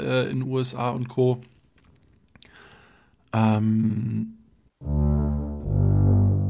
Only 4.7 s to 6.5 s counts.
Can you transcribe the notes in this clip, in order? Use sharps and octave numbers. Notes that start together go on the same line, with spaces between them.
D2
G1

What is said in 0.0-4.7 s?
äh, in USA und Co. Ähm,